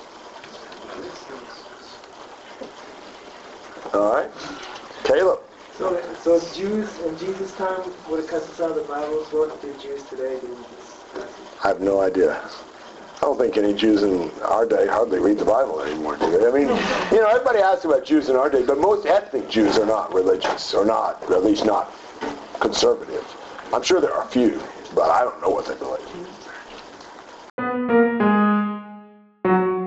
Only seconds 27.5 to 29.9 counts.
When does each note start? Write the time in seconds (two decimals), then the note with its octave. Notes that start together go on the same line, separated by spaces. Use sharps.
27.58 B3 B4
27.89 A#3 A#4
28.20 G#3 G#4
29.45 F#3 F#4